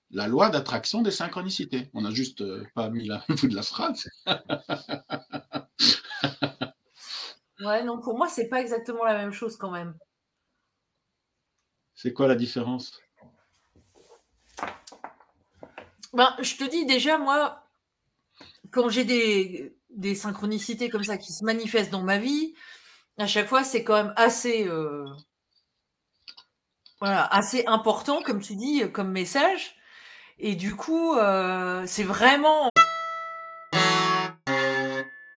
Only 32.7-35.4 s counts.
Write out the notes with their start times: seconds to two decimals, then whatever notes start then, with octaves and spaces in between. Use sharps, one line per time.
32.76 E5
33.73 E3 F#3 A3
34.47 C3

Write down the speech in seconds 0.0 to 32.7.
La loi d'attraction des synchronicités. On n'a juste euh, pas mis la bout de la phrase. ouais, non, pour moi, c'est pas exactement la même chose quand même. C'est quoi la différence? Ben, Je te dis déjà, moi, quand j'ai des, des synchronicités comme ça qui se manifestent dans ma vie, à chaque fois, c'est quand même assez, euh, voilà, assez important, comme tu dis, comme message. Et du coup, euh, c'est vraiment